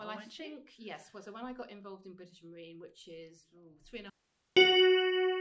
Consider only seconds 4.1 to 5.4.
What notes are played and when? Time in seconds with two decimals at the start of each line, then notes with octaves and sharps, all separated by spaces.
4.56 F#4